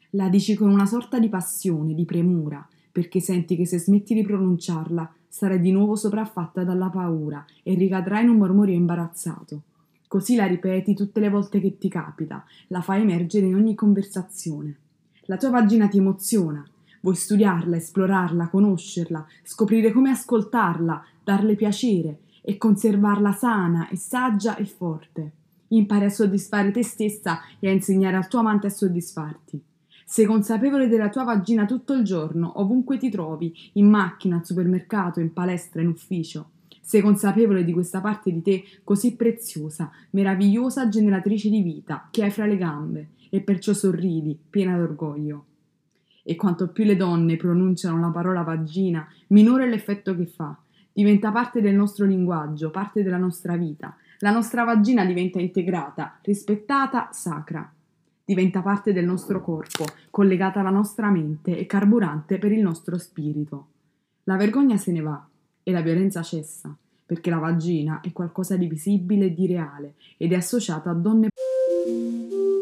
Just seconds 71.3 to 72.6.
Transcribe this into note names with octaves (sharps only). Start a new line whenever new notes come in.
C5
F4
A#3
G4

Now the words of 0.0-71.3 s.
La dici con una sorta di passione, di premura, perché senti che se smetti di pronunciarla sarai di nuovo sopraffatta dalla paura e ricadrai in un mormorio imbarazzato. Così la ripeti tutte le volte che ti capita, la fai emergere in ogni conversazione. La tua vagina ti emoziona, vuoi studiarla, esplorarla, conoscerla, scoprire come ascoltarla, darle piacere e conservarla sana e saggia e forte. Impari a soddisfare te stessa e a insegnare al tuo amante a soddisfarti. Sei consapevole della tua vagina tutto il giorno, ovunque ti trovi, in macchina, al supermercato, in palestra, in ufficio. Sei consapevole di questa parte di te così preziosa, meravigliosa generatrice di vita che hai fra le gambe e perciò sorridi, piena d'orgoglio. E quanto più le donne pronunciano la parola vagina, minore è l'effetto che fa. Diventa parte del nostro linguaggio, parte della nostra vita, La nostra vagina diventa integrata, rispettata, sacra. Diventa parte del nostro corpo, collegata alla nostra mente e carburante per il nostro spirito. La vergogna se ne va e la violenza cessa, perché la vagina è qualcosa di visibile e di reale ed è associata a donne